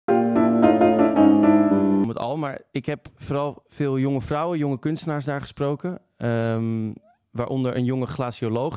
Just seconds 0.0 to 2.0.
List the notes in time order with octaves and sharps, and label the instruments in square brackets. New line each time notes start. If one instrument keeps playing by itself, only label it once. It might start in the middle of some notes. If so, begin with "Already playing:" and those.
[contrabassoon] A#2 [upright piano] F4 G4
[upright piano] D4 E4
[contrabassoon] A2 [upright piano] D#4 F4
[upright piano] D#4 F4
D4 E4
[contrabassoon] G#2 [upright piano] C#4 D#4
[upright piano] D4 E4
[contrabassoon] G2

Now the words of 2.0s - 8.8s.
met al. Maar ik heb vooral veel jonge vrouwen, jonge kunstenaars daar gesproken. Ehm, waaronder een jonge glacioloog.